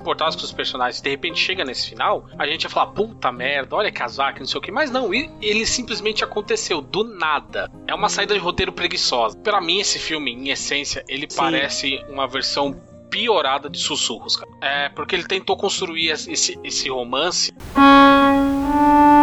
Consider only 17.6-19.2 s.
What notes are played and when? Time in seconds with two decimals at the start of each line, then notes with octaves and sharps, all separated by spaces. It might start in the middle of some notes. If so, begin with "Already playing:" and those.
17.77 C#4
18.67 D4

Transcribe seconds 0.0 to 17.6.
importasse com os personagens e de repente chega nesse final, a gente ia falar, puta merda, olha casaco, não sei o que. Mas não, ele simplesmente aconteceu do nada. É uma saída de roteiro preguiçosa. Pra mim, esse filme, em essência, ele Sim. parece uma versão piorada de sussurros, cara. É, porque ele tentou construir esse, esse romance